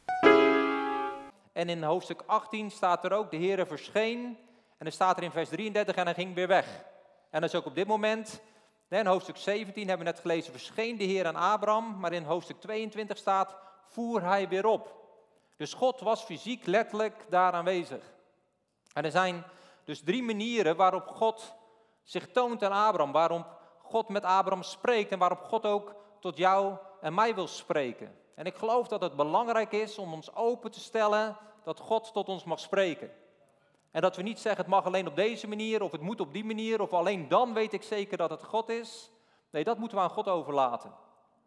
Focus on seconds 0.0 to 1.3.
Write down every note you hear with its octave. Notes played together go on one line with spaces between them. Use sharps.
F#5
C#4 E4 G4 G#4